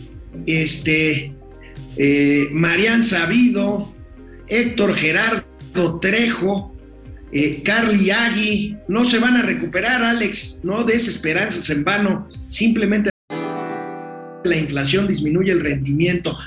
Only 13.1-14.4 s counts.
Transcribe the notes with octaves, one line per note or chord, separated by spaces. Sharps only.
E3 G3 B3 D4 G#4
G4
F#4
G4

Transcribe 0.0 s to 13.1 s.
este, eh, Marian Sabido, Héctor Gerardo Trejo, eh, Carly Agui, no se van a recuperar, Alex, no des esperanzas en vano, simplemente